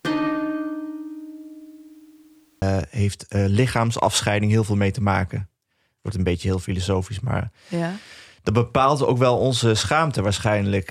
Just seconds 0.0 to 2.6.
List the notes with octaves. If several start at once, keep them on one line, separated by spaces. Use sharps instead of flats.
D4 D#4 D#5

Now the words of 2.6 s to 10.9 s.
heeft lichaamsafscheiding heel veel mee te maken. Wordt een beetje heel filosofisch, maar Ja. dat bepaalt ook wel onze schaamte waarschijnlijk.